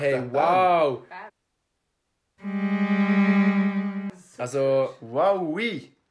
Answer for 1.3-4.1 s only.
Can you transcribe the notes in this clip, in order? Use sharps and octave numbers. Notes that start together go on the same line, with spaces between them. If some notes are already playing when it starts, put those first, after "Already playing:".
G3 G#3